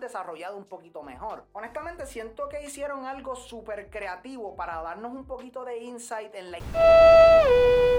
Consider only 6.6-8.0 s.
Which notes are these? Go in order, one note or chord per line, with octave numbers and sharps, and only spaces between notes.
E5
B4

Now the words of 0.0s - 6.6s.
desarrollado un poquito mejor. Honestamente siento que hicieron algo súper creativo para darnos un poquito de insight en la